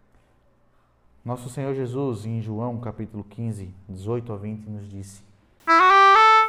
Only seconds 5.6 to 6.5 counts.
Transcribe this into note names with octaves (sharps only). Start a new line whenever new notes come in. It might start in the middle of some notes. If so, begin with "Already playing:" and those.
E4
F#4
G4
A4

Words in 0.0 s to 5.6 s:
Nosso Senhor Jesus, em João capítulo 15, 18 a 20, nos disse: